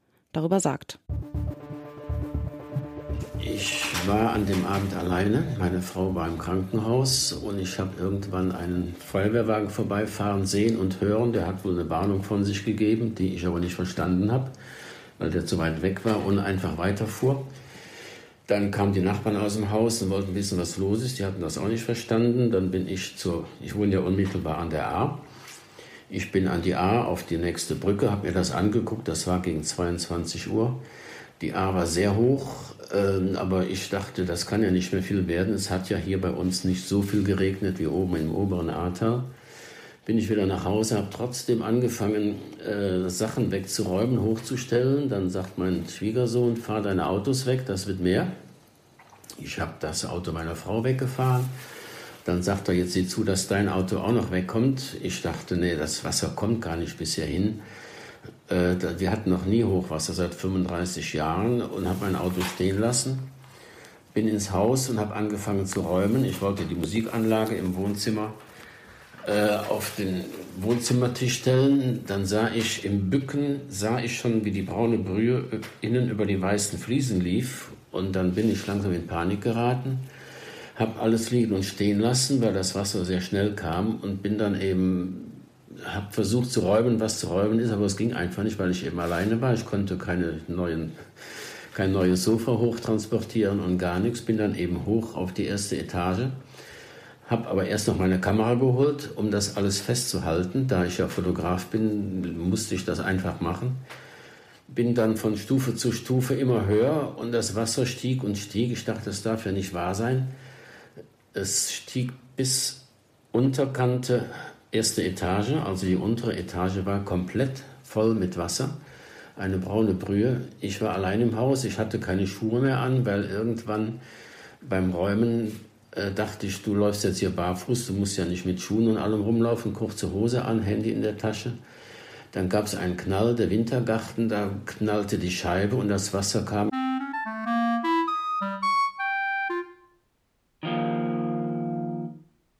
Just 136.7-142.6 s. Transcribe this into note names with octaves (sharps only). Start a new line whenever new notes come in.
C4
C#4
A5
A3
A#3
E4
D#6
G3
C#6
G5
F4
D#3 F3 A#3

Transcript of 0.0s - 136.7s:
darüber sagt. Ich war an dem Abend alleine. Meine Frau war im Krankenhaus und ich habe irgendwann einen Feuerwehrwagen vorbeifahren sehen und hören. Der hat wohl eine Warnung von sich gegeben, die ich aber nicht verstanden habe, weil der zu weit weg war und einfach weiterfuhr. Dann kamen die Nachbarn aus dem Haus und wollten wissen, was los ist. Die hatten das auch nicht verstanden. Dann bin ich zur, ich wohne ja unmittelbar an der A. Ich bin an die A auf die nächste Brücke, habe mir das angeguckt. Das war gegen 22 Uhr. Die A war sehr hoch, äh, aber ich dachte, das kann ja nicht mehr viel werden. Es hat ja hier bei uns nicht so viel geregnet wie oben im oberen Ahrtal. Bin ich wieder nach Hause, habe trotzdem angefangen, äh, Sachen wegzuräumen, hochzustellen. Dann sagt mein Schwiegersohn, fahr deine Autos weg, das wird mehr. Ich habe das Auto meiner Frau weggefahren. Dann sagt er, jetzt sieh zu, dass dein Auto auch noch wegkommt. Ich dachte, nee, das Wasser kommt gar nicht bisher hin. Äh, wir hatten noch nie Hochwasser seit 35 Jahren und habe mein Auto stehen lassen. Bin ins Haus und habe angefangen zu räumen. Ich wollte die Musikanlage im Wohnzimmer äh, auf den Wohnzimmertisch stellen. Dann sah ich im Bücken, sah ich schon, wie die braune Brühe innen über die weißen Fliesen lief. Und dann bin ich langsam in Panik geraten, habe alles liegen und stehen lassen, weil das Wasser sehr schnell kam und bin dann eben habe versucht zu räumen, was zu räumen ist, aber es ging einfach nicht, weil ich eben alleine war. Ich konnte keine neuen, kein neues Sofa hochtransportieren und gar nichts. Bin dann eben hoch auf die erste Etage, habe aber erst noch meine Kamera geholt, um das alles festzuhalten. Da ich ja Fotograf bin, musste ich das einfach machen. Bin dann von Stufe zu Stufe immer höher und das Wasser stieg und stieg. Ich dachte, das darf ja nicht wahr sein. Es stieg bis Unterkante erste Etage, also die untere Etage war komplett voll mit Wasser, eine braune Brühe. Ich war allein im Haus, ich hatte keine Schuhe mehr an, weil irgendwann beim Räumen äh, dachte ich, du läufst jetzt hier barfuß, du musst ja nicht mit Schuhen und allem rumlaufen, kurze Hose an, Handy in der Tasche. Dann gab es einen Knall, der Wintergarten, da knallte die Scheibe und das Wasser kam